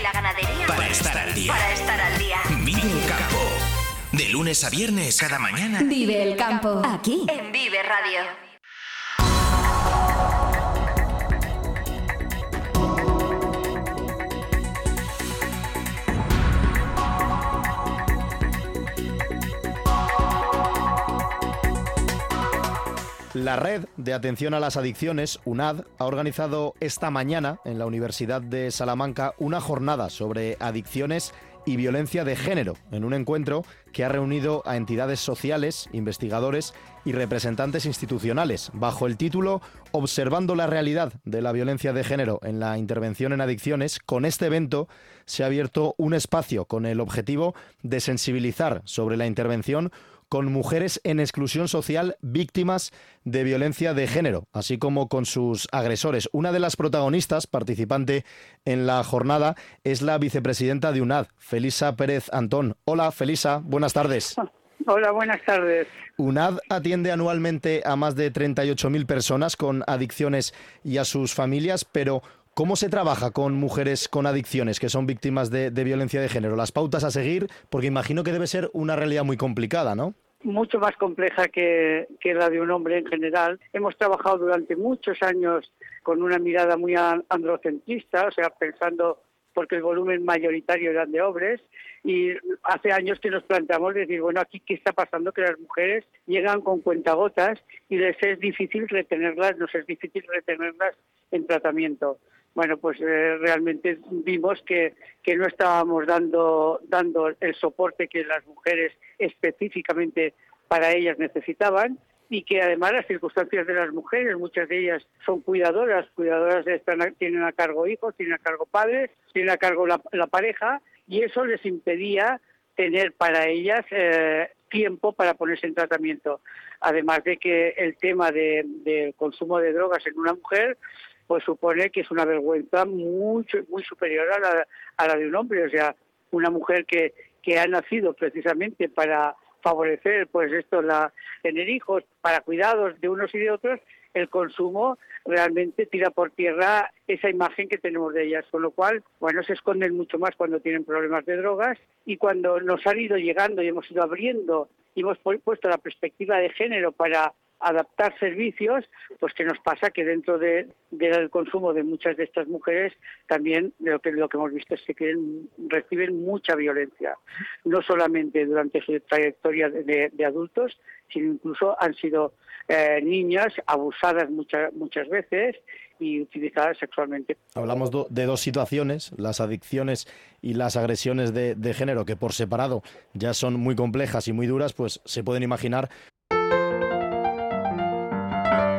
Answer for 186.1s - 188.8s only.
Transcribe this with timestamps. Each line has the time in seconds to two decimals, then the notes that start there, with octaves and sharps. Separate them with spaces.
186.31 F3 A4
186.51 F3 C5
186.71 A#3 C5
186.81 C5
186.91 F3 F5
187.01 E5
187.11 A#3 F5
187.24 G5
187.32 A#3
187.38 F5
187.51 G2 E5
187.65 G5
187.71 F3
187.78 F5
187.92 A#3
188.12 G2
188.32 G2 F5
188.45 E5
188.52 G2
188.58 D5